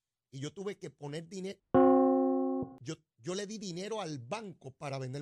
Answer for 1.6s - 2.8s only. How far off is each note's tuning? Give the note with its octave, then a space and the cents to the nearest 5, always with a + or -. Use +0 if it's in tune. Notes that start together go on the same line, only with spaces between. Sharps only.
C4 +20 F#4 -35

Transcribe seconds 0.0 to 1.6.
y yo tuve que poner dinero,